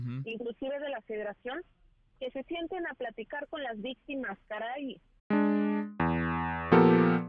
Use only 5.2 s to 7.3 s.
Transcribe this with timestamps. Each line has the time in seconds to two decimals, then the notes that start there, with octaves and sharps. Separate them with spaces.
5.30 G#3 D4
6.00 E2
6.71 A#2 F3 B3 G4 A4 A#4